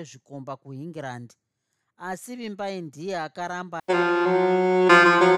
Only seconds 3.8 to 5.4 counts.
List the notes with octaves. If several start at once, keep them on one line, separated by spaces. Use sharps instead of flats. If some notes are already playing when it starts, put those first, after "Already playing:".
F#3
F3
F#3
F3
F3
F#3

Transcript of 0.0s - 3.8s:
zvikomba kuhingirandi asi vimbai ndiye akaramba